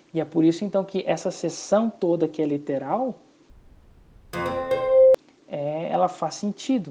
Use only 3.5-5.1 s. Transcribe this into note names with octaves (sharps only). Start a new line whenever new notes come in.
F2
C4
C5